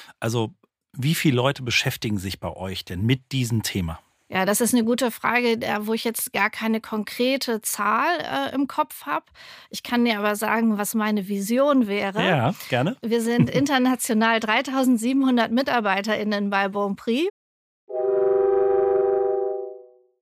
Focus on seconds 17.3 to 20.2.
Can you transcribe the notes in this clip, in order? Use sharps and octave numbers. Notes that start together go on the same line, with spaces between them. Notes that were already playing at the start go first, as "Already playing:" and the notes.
F#4 G4 B4 D#5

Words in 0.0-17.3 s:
Also wie viele Leute beschäftigen sich bei euch denn mit diesem Thema? Ja, das ist eine gute Frage, wo ich jetzt gar keine konkrete Zahl äh, im Kopf habe. Ich kann dir aber sagen, was meine Vision wäre. Ja, gerne. Wir sind international 3700 MitarbeiterInnen bei Bonprix.